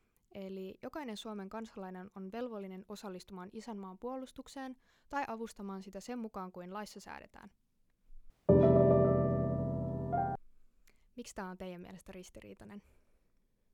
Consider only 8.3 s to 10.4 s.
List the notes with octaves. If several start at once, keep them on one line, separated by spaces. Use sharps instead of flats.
F1 E2 C3 G3 D5
E5
D5
D5
E5
F5
G5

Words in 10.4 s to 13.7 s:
Miksi tämä on teidän mielestä ristiriitainen?